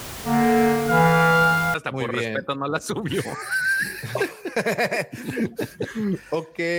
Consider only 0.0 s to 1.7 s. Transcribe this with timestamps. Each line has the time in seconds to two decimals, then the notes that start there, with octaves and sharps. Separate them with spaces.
0.24 D3 A#3
0.88 E3 F5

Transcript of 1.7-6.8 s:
hasta Muy por bien. respeto no las subió. Ok,